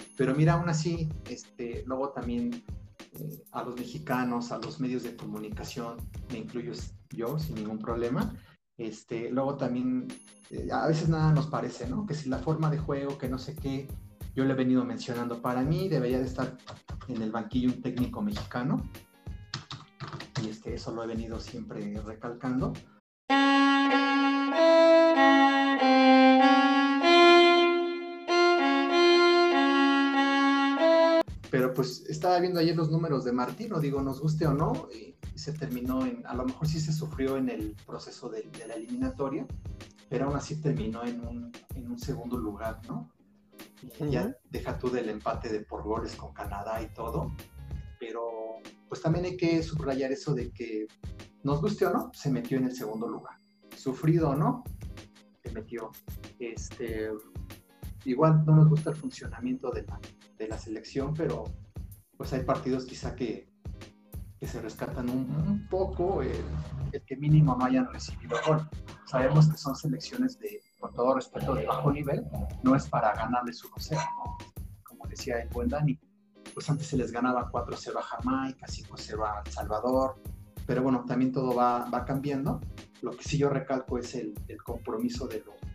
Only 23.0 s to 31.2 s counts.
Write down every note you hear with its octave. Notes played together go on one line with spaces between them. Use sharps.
C#4
C#4
E4
C#4
C4
C#4
F4
F4
C#4
F4
C#4
C#4
E4